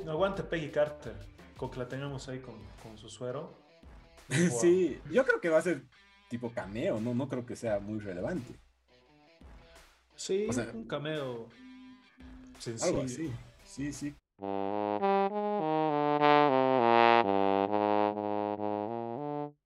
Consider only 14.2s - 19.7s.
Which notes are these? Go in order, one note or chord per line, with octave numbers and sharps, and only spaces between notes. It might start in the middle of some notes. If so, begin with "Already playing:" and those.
G2
G#2
G3
G#3
D#3
D3
D3
C3
A#2
G2
G#2
G#2
G#2
A#2
D3